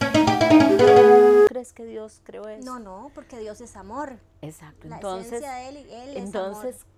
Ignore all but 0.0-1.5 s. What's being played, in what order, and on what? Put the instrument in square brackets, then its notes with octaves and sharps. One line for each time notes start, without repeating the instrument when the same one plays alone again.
[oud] C#4
D#4
G4
E4
D#4
C#4
[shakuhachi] G4
[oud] B3 [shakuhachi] G#4
[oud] C#4
B3